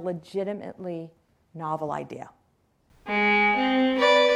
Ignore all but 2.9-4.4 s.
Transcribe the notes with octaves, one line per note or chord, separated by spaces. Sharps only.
G#3
C4
B4 D5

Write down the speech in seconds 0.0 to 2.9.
legitimately novel idea.